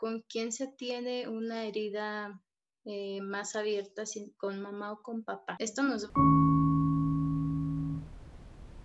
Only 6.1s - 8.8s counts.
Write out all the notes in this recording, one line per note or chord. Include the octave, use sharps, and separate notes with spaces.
D2 A2 D#3 C#4 C#6